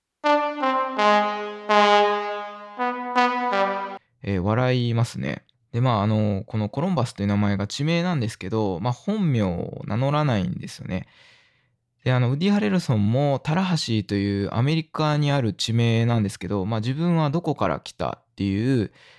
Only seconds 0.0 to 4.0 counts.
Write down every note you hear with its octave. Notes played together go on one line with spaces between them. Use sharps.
D4
C4
G#3
G#3
B3
B3
G3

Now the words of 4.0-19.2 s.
えー笑いますね。で、まああの、このコロンバスという名前が地名なんですけど、まあ本名を名乗らないんですよね。で、あの、ウディ・ハレルソンもタラハシーというアメリカにある地名なんですけど、まあ自分はどこから来たっていう、